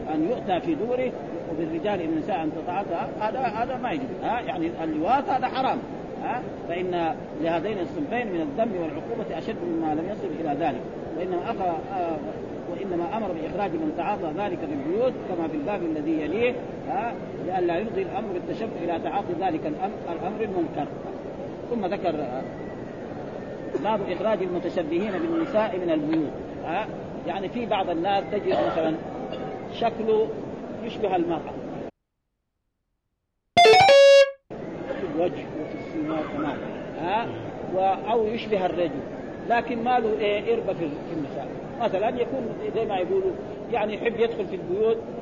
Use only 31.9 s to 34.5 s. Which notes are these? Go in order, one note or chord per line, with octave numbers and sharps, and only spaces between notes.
F5
A4
F#5
G5
C#5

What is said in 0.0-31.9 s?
أن يؤتى في دوره وبالرجال النساء أن هذا هذا ما يجوز. ها؟ يعني اللواط هذا حرام. ها؟ فإن لهذين الصنفين من الذم والعقوبة أشد مما لم يصل إلى ذلك. وإنما أخ... آه وإنما أمر بإخراج من تعاطى ذلك في البيوت كما في الباب الذي يليه ها؟ لئلا يفضي الأمر بالتشبه إلى تعاطي ذلك الأمر المنكر. ثم ذكر باب إخراج المتشبهين بالنساء من البيوت. ها؟ يعني في بعض الناس تجد مثلا شكله يشبه المرأة